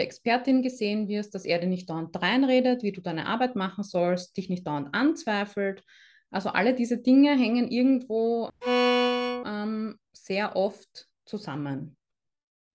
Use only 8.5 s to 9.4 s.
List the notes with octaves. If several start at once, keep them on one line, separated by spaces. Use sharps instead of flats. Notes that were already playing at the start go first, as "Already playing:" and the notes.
B3 C#6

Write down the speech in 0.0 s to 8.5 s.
Expertin gesehen wirst, dass er dir nicht dauernd reinredet, wie du deine Arbeit machen sollst, dich nicht dauernd anzweifelt. Also alle diese Dinge hängen irgendwo